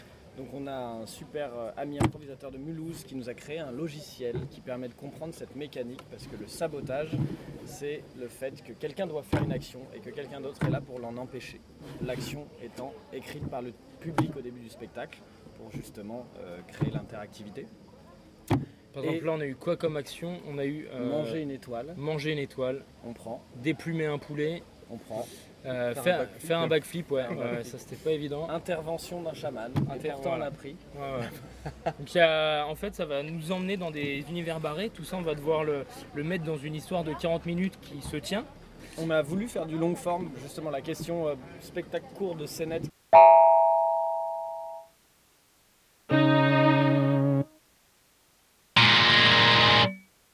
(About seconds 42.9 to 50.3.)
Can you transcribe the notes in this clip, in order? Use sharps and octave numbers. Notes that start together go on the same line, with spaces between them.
E5 G#5 A#5
C#3 D#4
A#2 G#3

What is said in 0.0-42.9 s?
Donc on a un super euh, ami improvisateur de Mulhouse qui nous a créé un logiciel qui permet de comprendre cette mécanique parce que le sabotage, c'est le fait que quelqu'un doit faire une action et que quelqu'un d'autre est là pour l'en empêcher. L'action étant écrite par le public au début du spectacle pour justement euh, créer l'interactivité. Par Et- exemple, là, on a eu quoi comme action? On a eu euh, Manger une étoile, manger une étoile, on prend, déplumer un poulet, on prend. Euh, Faire un faire, backflip, faire un ouais. backflip, ouais, Un ouais, backflip. ça c'était pas évident. Intervention d'un chaman, Inter- et pourtant voilà. on a pris. Ouais. Donc a- en fait, ça va nous emmener dans des univers barrés. Tout ça, on va devoir le, le mettre dans une histoire de 40 minutes qui se tient. On a voulu faire du long forme, justement la question euh, spectacle court de scénettes